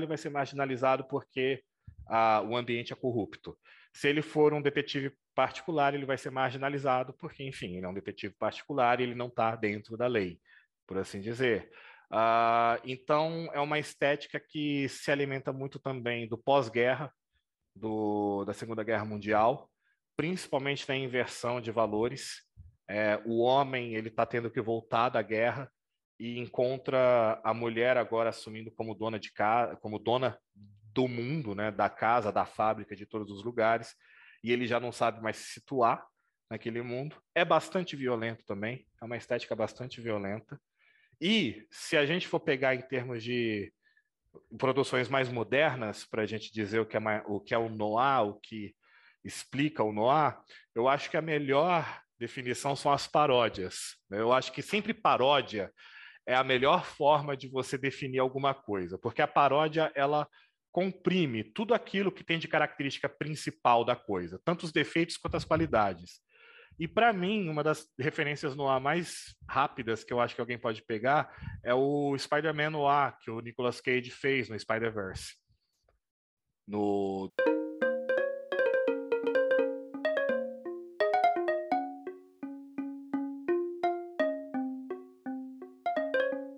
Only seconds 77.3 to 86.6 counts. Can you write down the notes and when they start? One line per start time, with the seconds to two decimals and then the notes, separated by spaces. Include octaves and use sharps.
77.39 C5
77.46 D#4 A#4
77.82 A#3 C5
78.09 C5
78.18 F#4 C#5
78.52 F#4 C#5
78.59 C5
78.66 A#4
78.74 C5
78.88 C#4 A#4
79.12 A#4
79.24 C#4 A#4
79.35 C5
79.51 C5
79.58 C#4 A#4
79.94 C#4
80.05 D#5
80.17 C#5
80.29 A#3 C5
80.65 F4
81.00 G#4 D#5
81.14 F#5
81.24 F5
81.36 F4
81.48 D#5
81.72 C#4 F#5
82.07 F#4
82.43 C#4
82.78 C#4
83.13 C#4
83.48 F4
83.83 F4 F5
84.20 C#4 D#5
84.54 C4
84.90 F#4
85.26 C4
85.62 F#4
85.86 F5
85.97 C#4 D#5
86.14 C5
86.20 C#5
86.32 C#4